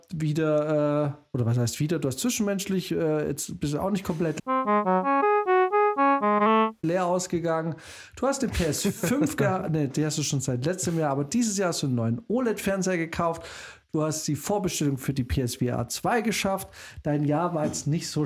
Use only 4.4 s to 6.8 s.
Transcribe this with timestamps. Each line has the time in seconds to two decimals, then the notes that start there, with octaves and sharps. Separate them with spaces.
4.48 C4
4.66 G#3
4.86 F#3
5.04 C#4
5.22 G#4
5.47 F#4
5.72 G#4
5.98 C#4
6.22 G#3
6.40 G#3
6.47 A3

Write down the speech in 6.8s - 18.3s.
leer ausgegangen. Du hast den PS5 gehabt, ne, die hast du schon seit letztem Jahr, aber dieses Jahr hast du einen neuen OLED-Fernseher gekauft. Du hast die Vorbestellung für die PSVR 2 geschafft. Dein Jahr war jetzt nicht so